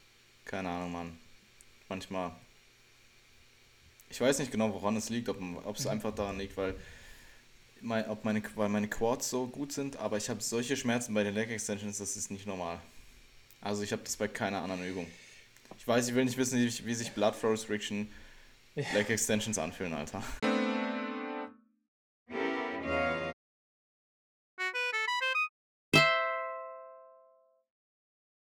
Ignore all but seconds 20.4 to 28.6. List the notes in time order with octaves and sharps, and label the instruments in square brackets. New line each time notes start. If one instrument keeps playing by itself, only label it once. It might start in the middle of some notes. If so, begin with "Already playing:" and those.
[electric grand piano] A3 B3 C4 D4
[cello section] B3 C#4 E4 G4 A4 A#4
E2 F4 C#5 D#5 F5
[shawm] F#4
B4
A4
B5
C5
D#6
[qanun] C5 E5 C6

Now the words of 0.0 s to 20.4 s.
Keine Ahnung, Mann. Manchmal ich weiß nicht genau, woran es liegt, ob es einfach daran liegt, weil, mein, ob meine, weil meine Quads so gut sind, aber ich habe solche Schmerzen bei den Leg Extensions, das ist nicht normal. Also ich habe das bei keiner anderen Übung. Ich weiß, ich will nicht wissen, wie, wie sich Blood Flow Restriction Leg Extensions anfühlen, Alter.